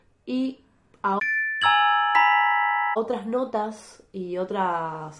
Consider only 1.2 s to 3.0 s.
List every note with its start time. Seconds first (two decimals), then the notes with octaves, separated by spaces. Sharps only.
1.21 A6 D7
1.62 G#5 A#5 E6 G#6 F#7
2.15 G#5 A#5 B5 B6